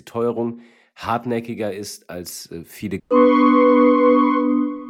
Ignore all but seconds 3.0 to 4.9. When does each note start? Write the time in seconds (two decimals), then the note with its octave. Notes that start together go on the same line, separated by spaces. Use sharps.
3.11 B3 D4 B4 C6 C#6 D#6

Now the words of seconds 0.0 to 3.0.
die Teuerung hartnäckiger ist, als äh, viele